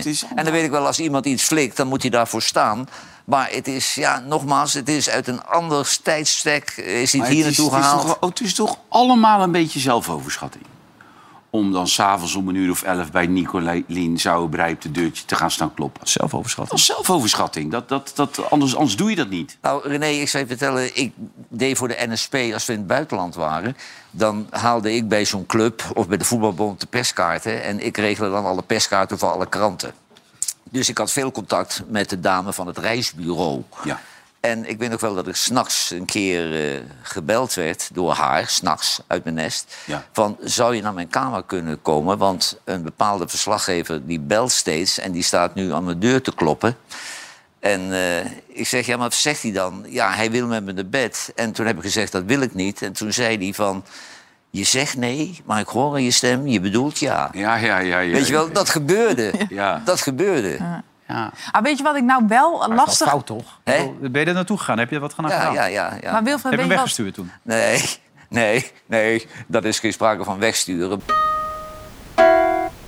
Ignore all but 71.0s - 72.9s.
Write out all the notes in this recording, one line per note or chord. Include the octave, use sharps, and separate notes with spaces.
D#5
E4 F#4 F5